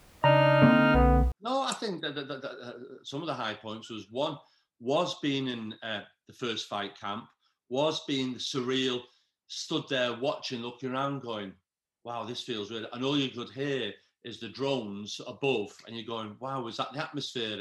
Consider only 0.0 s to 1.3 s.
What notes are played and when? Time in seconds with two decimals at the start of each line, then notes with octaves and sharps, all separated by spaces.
0.24 C#3 D4 D#4 A#5 F6
0.62 D3 A#3 C4
0.94 B1 B3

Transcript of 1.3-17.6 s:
No, I think that, that, that, uh, some of the high points was one was being in uh, the first fight camp was being surreal, stood there watching, looking around, going, wow, this feels weird. And all you could hear is the drones above, and you're going, wow, is that the atmosphere?